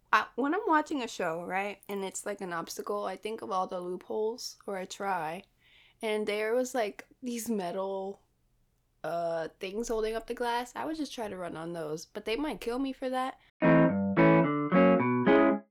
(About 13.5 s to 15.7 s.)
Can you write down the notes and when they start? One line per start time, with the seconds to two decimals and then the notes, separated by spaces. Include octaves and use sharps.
13.62 E3 A3 C4 D#4
13.89 G2
14.17 E3 A3 C#4 E4
14.44 D3
14.72 F#3 A#3 C#4
15.00 B2
15.27 G#3 C#4 E4 G#4